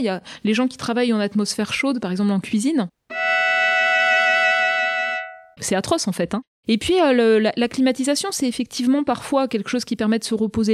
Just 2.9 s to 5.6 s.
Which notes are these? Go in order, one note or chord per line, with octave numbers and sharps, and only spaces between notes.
E5 F#5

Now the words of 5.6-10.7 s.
C'est atroce en fait. Hein. Et puis euh, la climatisation, c'est effectivement parfois quelque chose qui permet de se reposer